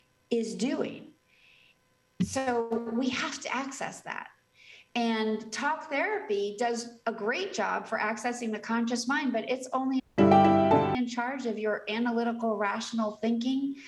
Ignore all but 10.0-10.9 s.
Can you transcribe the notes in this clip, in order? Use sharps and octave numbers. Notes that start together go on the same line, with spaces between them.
G2 D3 G3 E4 E5
G4 G5
E4 E5
D3 G3 A4 A5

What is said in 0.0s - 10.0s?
is doing. So we have to access that. And talk therapy does a great job for accessing the conscious mind, but it's only